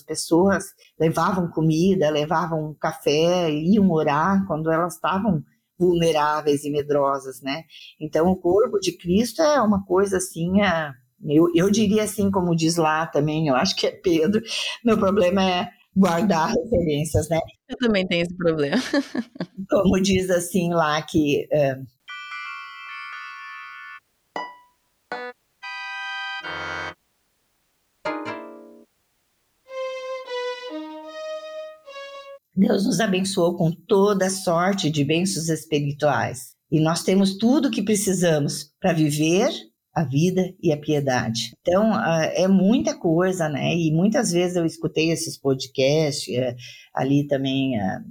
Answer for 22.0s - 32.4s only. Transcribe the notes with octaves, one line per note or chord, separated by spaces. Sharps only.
D6 F#6 B6 D7 G7
D6 E6 F#6 B6 C7 D7
C#6 F6 F#6 B6 D7 E7
C#6 A6 C#7
D6 D#6 F#6 A6
B5
B3
G5 B5 D#6 G6
F2 D#3 B4 F#5 F6 G6
D4 D#4 F4 G#4 A#4 B4
A#3 E4 A#4 C5 D5
C5
B4
D#4
D#5
C#5